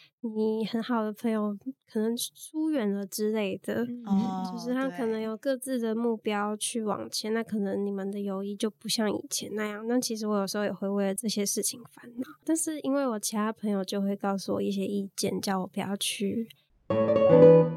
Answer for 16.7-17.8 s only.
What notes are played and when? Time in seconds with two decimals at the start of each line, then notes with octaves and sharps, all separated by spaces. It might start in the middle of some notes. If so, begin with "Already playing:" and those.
16.90 A2 C#5
17.08 D5
17.16 C#5
17.29 E3 B3 D4
17.42 B4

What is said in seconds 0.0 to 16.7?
你很好的朋友可能疏远了之类的，哦，就是他可能有各自的目标去往前，那可能你们的友谊就不像以前那样。那其实我有时候也会为了这些事情烦恼，但是因为我其他朋友就会告诉我一些意见，叫我不要去。